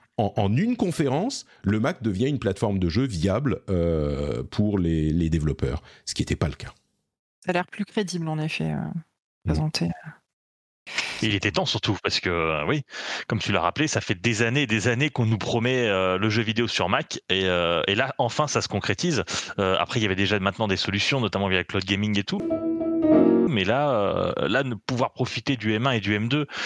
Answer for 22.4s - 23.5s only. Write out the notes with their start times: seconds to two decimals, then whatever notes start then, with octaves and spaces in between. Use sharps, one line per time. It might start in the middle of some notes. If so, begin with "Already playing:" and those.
Already playing: E4
22.50 E4
22.80 E4
23.02 D#4
23.11 A#2 F#3 A#3 C#4 E4